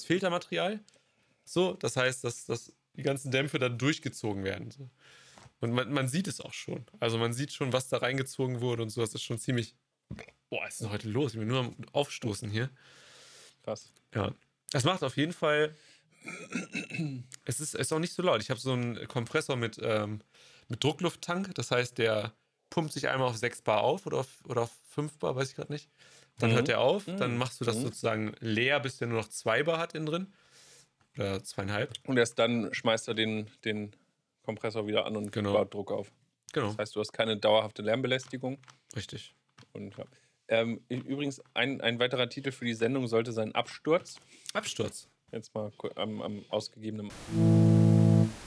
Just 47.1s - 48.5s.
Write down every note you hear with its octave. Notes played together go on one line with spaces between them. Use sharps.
A2 E3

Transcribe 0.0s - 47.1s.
Filtermaterial. So, das heißt, dass, dass die ganzen Dämpfe dann durchgezogen werden. So. Und man, man sieht es auch schon. Also, man sieht schon, was da reingezogen wurde und so. Das ist schon ziemlich. Boah, was ist denn heute los? Ich bin nur am Aufstoßen hier. Krass. Ja. Es macht auf jeden Fall. Es ist, ist auch nicht so laut. Ich habe so einen Kompressor mit. Ähm, mit Drucklufttank. Das heißt, der pumpt sich einmal auf 6 Bar auf oder auf, oder auf 5 Bar, weiß ich gerade nicht. Dann mhm. hört er auf, dann mhm. machst du das mhm. sozusagen leer, bis der nur noch 2 Bar hat innen drin. Oder zweieinhalb. Und erst dann schmeißt er den, den Kompressor wieder an und genau. baut Druck auf. Genau. Das heißt, du hast keine dauerhafte Lärmbelästigung. Richtig. Und ja. Ähm, übrigens, ein, ein weiterer Titel für die Sendung sollte sein Absturz. Absturz. Jetzt mal am, am ausgegebenen